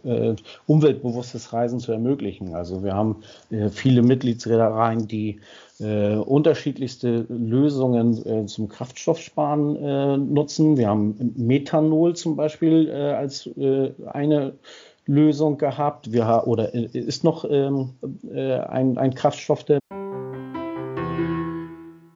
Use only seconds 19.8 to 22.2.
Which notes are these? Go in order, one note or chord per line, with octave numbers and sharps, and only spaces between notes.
G3
C3
C4
E4
C3
E2
E3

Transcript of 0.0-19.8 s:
äh, umweltbewusstes Reisen zu ermöglichen. Also wir haben äh, viele Mitgliedsreedereien, die äh, unterschiedlichste Lösungen äh, zum Kraftstoffsparen äh, nutzen. Wir haben Methanol zum Beispiel äh, als äh, eine Lösung gehabt. Wir oder ist noch ähm, äh, ein, ein Kraftstoff, der